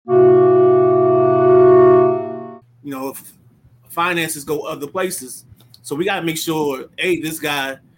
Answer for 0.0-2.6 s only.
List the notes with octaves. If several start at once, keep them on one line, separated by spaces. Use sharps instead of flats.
A2 C3 A#3 F#4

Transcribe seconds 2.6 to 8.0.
you know, if finances go other places. So we got to make sure, a this guy